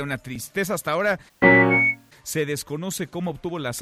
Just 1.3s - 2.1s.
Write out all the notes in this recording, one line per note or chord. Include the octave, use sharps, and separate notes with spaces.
A#2 F#3 A#3 C#4 B6
C#7